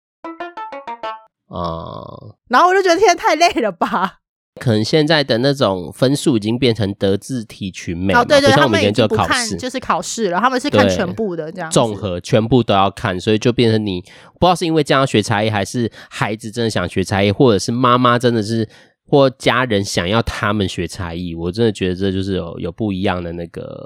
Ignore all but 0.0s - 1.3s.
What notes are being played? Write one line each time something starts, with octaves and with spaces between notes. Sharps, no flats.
E4
F4
A4
C#4
A#3
A3